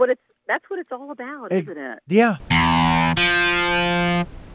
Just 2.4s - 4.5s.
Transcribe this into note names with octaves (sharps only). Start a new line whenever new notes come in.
E2
F3